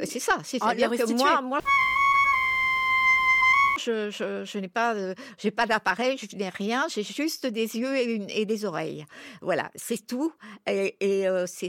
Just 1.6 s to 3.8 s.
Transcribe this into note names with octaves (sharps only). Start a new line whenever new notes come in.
C#6
C6
C#6
C#6
C#6
C6
C6
C#6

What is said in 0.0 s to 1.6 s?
c'est ça c'est à dire que moi moi